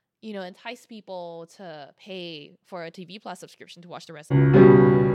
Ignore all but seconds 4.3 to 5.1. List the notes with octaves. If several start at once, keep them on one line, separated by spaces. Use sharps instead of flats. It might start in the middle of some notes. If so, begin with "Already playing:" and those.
Already playing: C#2 B2 C#4
B2 G3 C#4